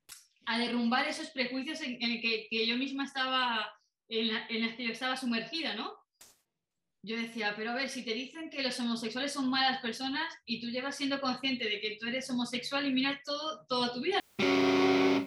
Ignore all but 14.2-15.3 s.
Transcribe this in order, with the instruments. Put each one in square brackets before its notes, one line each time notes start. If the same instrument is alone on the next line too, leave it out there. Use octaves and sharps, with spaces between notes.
[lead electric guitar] G3 C#4 [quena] F#4